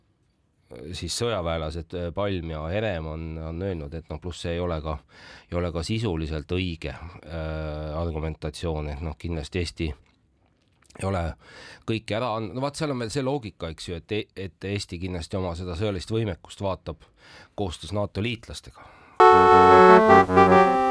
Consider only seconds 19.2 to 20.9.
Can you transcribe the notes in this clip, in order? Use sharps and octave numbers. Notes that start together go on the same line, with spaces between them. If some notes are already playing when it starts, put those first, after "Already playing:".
Already playing: F#4 A4
F#2
F#2
F#3
A3
F#2 G4
F#2
G4
F#3 G4
C4